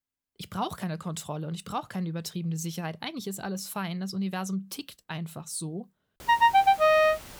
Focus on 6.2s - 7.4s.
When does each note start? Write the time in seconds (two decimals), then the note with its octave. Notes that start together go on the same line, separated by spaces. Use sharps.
6.29 A#5
6.41 A#5
6.55 G5
6.67 G5
6.80 D#5